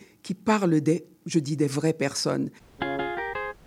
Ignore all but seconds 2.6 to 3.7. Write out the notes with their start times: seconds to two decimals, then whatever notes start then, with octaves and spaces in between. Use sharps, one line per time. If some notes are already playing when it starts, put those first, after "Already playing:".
2.81 C#3 F4 G#4
2.99 F4 G#4
3.17 G4 A#4
3.35 G#4 C5